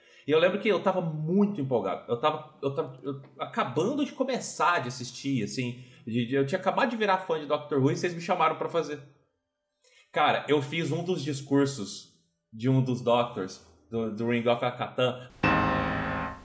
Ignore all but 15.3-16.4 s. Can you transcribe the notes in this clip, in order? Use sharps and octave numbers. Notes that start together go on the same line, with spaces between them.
A1 D#2 G#2 C4 E7